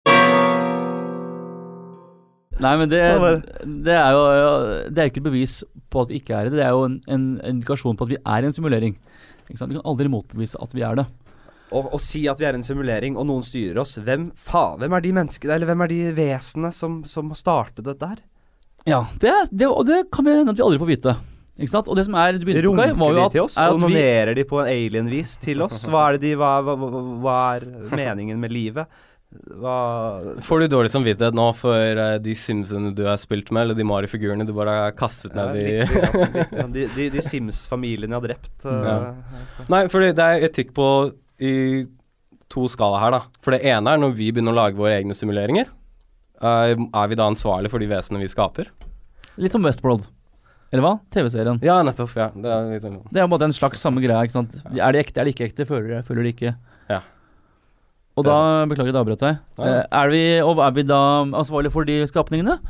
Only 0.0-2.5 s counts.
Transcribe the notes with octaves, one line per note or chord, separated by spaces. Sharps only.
C3 F3 B3 A#4 C#5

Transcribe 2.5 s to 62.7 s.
Nei, men det, det er jo Det er ikke et bevis på at vi ikke er det. Det er jo en, en indikasjon på at vi er en simulering. Vi kan aldri motbevise at vi er det. Og, og, si at vi er en simulering, og noen styrer oss, hvem fa, Hvem er de menneskene, eller hvem er de vesenene som, som startet dette her? Ja, det, det, og det kan vi hende at vi aldri får vite. Ikke sant? Og det som er du begynte på, Kai, var Runker jo de at, til oss? er at vi, de på en alien-vis til oss? Hva er, det de, hva, hva, hva er meningen med livet? Hva Får du dårlig samvittighet nå for uh, de Simsene du har spilt med, eller de Mario-figurene du bare har kastet ja, ned i grann. De, de, de Sims-familiene jeg har drept. Ja. uh, Nei, fordi det er etikk på i to skala her, da. For det ene er når vi begynner å lage våre egne simuleringer. Uh, er vi da ansvarlig for de vesenene vi skaper? Litt som Westworld. Eller hva? TV-serien. Ja, nettopp. ja. Det er liksom Det er en slags samme greia. ikke sant? Er de ekte, er de ikke ekte? Føler de, føler de ikke? Og da, beklager jeg avbrøt deg, Eh, er vi, og er vi da ansvarlige for de skapningene?